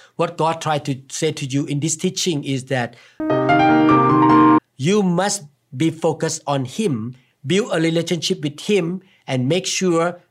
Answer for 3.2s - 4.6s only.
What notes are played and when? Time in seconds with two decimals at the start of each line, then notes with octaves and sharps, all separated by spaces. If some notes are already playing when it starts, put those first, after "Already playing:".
Already playing: D#4
3.30 C3 D#5
3.49 D#3 F5
3.59 G5
3.69 A#3
3.89 C3 D6
4.09 D#3 C6
4.22 A#5
4.30 A#3 C6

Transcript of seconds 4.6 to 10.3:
you must be focused on Him, build a relationship with Him, and make sure